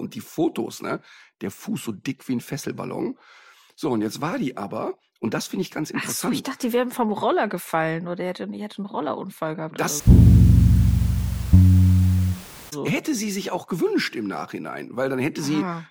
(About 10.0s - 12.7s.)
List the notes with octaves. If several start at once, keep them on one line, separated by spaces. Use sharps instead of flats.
B1 F2 A2
F#2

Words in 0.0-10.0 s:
Und die Fotos, ne? Der Fuß so dick wie ein Fesselballon. So, und jetzt war die aber, und das finde ich ganz Ach so, interessant. ich dachte, die wären vom Roller gefallen oder hätte, die hätte einen Rollerunfall gehabt Das